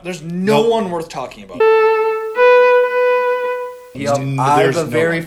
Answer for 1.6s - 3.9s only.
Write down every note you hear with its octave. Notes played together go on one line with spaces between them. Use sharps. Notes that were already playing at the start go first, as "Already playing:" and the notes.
Already playing: A4
B4
B4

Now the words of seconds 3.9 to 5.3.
Yep. N- I have a no very one.